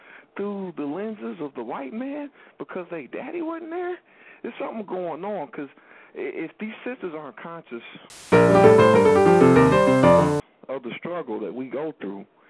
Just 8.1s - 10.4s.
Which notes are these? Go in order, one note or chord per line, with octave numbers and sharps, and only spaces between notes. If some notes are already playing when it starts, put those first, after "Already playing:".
A#1 A#4
G3
G4
A2 A4
A2 C5
G2 A#4
A4
G2
G4
F3 G4
C3 A4
D#2 A#4
G3 C5
C3 C5
F2 D5
D3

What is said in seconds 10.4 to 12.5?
of the struggle that we go through